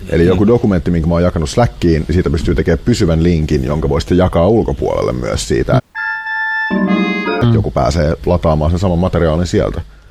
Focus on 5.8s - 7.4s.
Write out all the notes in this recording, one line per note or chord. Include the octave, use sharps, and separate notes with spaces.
A5 F6 G#6
A5
F#3 G3 D#4
A3 E4 G#4
D4 A4 F5 D#6